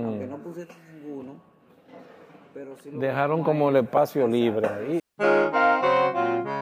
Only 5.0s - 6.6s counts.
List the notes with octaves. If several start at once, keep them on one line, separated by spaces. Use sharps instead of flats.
D#3 G#3 C#4 F4 G#4
C4 D#4 A#4 F5
C#3 F#3 C4 F#4 C5
A#2 F#3 C4 F4
C#3 G#3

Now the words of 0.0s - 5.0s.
Aunque no pusieron ninguno, pero sí lo Dejaron como el espacio libre Sí, ahí.